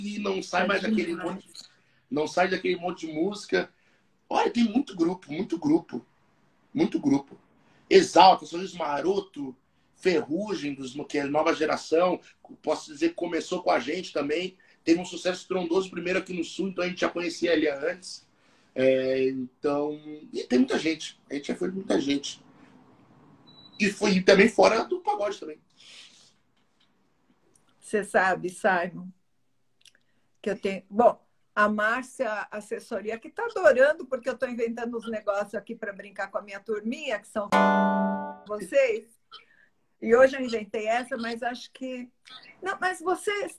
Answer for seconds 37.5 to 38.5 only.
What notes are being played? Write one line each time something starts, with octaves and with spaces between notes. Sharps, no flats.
G3 G#3 B3 D4 E5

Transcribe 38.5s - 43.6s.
vocês. E hoje eu inventei essa, mas acho que. Não, mas vocês